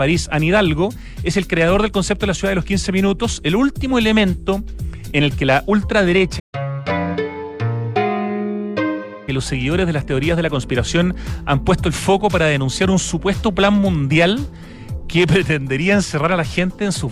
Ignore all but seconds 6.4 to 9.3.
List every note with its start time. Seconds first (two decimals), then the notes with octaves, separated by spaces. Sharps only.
6.54 C#3
6.86 F2 D4 B4
7.18 A4
7.60 A#2
7.96 G#3 F4 F#4
8.77 D#4 C5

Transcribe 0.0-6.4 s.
París, Anne Hidalgo, es el creador del concepto de la ciudad de los 15 minutos, el último elemento en el que la ultraderecha